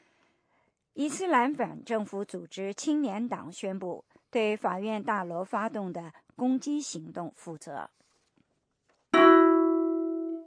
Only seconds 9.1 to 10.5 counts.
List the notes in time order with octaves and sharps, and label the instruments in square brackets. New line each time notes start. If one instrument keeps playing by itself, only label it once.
[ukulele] E4 F#4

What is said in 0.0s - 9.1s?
伊斯兰反政府组织青年党宣布对法院大楼发动的攻击行动负责。